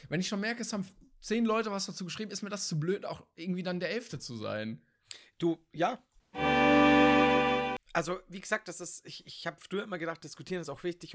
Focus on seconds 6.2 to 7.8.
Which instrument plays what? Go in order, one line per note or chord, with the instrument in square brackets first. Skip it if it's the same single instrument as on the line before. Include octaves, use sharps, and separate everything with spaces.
[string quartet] D2 D3 B3 D4 G4 B4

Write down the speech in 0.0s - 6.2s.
Wenn ich schon merke, es haben zehn Leute was dazu geschrieben, ist mir das zu blöd, auch irgendwie dann der Elfte zu sein. Du, ja.